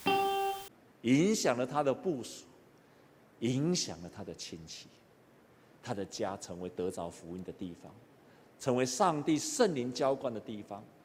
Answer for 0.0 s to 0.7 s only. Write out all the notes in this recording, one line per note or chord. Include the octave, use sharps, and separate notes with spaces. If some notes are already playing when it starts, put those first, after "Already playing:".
G4